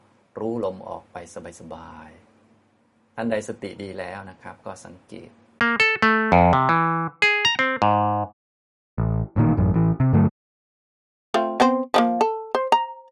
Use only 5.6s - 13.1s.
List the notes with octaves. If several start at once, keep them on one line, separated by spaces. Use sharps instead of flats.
A#3
A4
A3
F2
C3
E3
G#4
A#5
C4
G#2
A1
A1 G2 A#2 D#3
A1 F#2
A1 E3
C3
G2 D3 F#3 A3
A3 C4 F4
B3 C4 C5
F3 F#3 A#3
A4
C5
A#5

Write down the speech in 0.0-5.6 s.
รู้ลมออกไปสบายๆท่านใดสติดีแล้วนะครับ ก็สังเกต